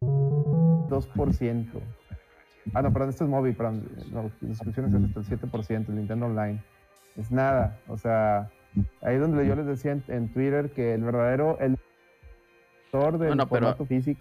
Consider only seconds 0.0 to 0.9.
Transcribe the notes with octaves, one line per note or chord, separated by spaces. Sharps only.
B2
C#3
D3
D3
E3